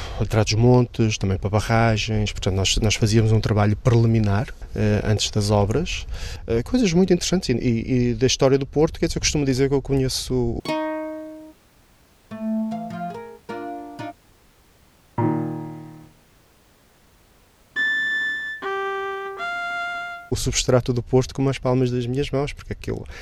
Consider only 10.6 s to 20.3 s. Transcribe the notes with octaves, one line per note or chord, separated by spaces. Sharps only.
D#4 C#6
A3
E3 F5
F3 F4
G#4 A#4
D4 F4 A#4
D4 D#4 F4
A#2 D#3
A6
G4
F5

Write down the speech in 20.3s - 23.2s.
o, substrato do Porto como as palmas das minhas mãos, porque aquilo,